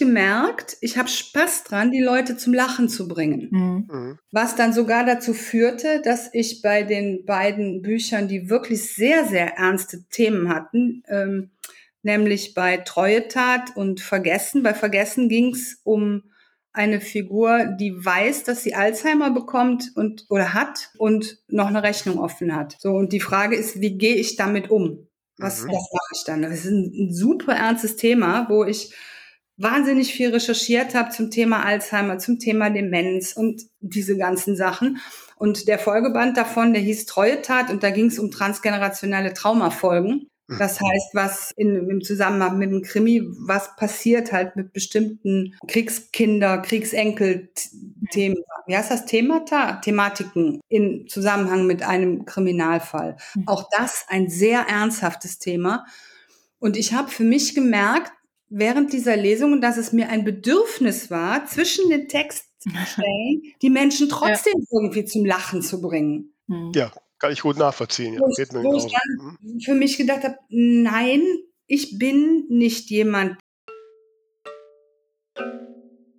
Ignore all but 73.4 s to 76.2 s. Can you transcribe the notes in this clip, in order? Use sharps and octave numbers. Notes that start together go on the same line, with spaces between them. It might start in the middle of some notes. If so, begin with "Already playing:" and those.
A4
A4 D5 D6
A#3 B3 G4 A#4 C5 C#5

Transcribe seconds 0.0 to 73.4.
gemerkt, ich habe Spaß dran, die Leute zum Lachen zu bringen. Mhm. mhm. Was dann sogar dazu führte, dass ich bei den beiden Büchern, die wirklich sehr, sehr ernste Themen hatten, ähm, nämlich bei Treuetat und Vergessen. Bei Vergessen ging es um eine Figur, die weiß, dass sie Alzheimer bekommt und oder hat und noch eine Rechnung offen hat. So und die Frage ist, wie gehe ich damit um? Was, mhm. was mache ich dann? Das ist ein, ein super ernstes Thema, wo ich wahnsinnig viel recherchiert habe zum Thema Alzheimer, zum Thema Demenz und diese ganzen Sachen. Und der Folgeband davon, der hieß Treue Tat und da ging es um transgenerationelle Traumafolgen. Das heißt, was in, im Zusammenhang mit dem Krimi, was passiert halt mit bestimmten Kriegskinder, Kriegsenkel-Themen, wie heißt das, Themata, Thematiken im Zusammenhang mit einem Kriminalfall. Mhm. Auch das ein sehr ernsthaftes Thema. Und ich habe für mich gemerkt, während dieser Lesung, dass es mir ein Bedürfnis war, zwischen den Textstellen die Menschen trotzdem ja. irgendwie zum Lachen zu bringen. Mhm. Ja, kann ich gut nachvollziehen. Ja. Geht mir wo ich dann mhm. für mich gedacht habe, nein, ich bin nicht jemand,